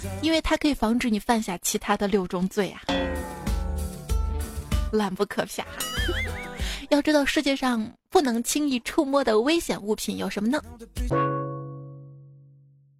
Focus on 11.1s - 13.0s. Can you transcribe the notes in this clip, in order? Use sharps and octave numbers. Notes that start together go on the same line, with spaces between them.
C#3 E4 B4 C#5